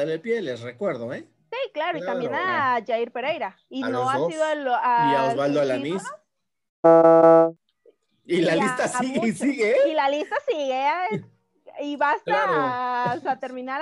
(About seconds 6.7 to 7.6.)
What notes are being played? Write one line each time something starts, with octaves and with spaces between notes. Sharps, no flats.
E3
E3
E3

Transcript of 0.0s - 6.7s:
del pie, les recuerdo, ¿eh? Sí, claro, y también a Jair Pereira. Y A no ha dos. sido el, Y a Osvaldo Alanís.